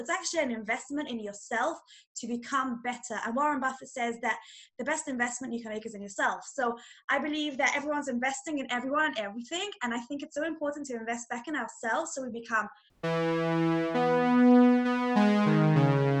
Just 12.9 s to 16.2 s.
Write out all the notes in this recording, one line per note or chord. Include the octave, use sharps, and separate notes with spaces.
E3
B3
B3
G#3
D#3
C#3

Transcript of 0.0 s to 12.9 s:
It's actually an investment in yourself to become better. And Warren Buffett says that the best investment you can make is in yourself. So I believe that everyone's investing in everyone and everything. And I think it's so important to invest back in ourselves so we become